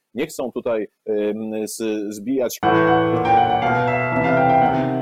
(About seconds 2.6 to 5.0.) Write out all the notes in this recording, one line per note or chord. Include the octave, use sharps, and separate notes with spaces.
A2 E3 F#5
F#5
A#2
G5
F#5
F#5
B2 F5
E5
C3 E3 E5
F5
G5
G5
C3 D#3 F#5